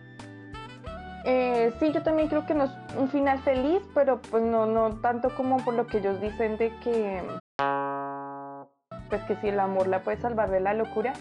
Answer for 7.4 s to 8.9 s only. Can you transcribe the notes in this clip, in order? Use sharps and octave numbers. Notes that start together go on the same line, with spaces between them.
C#3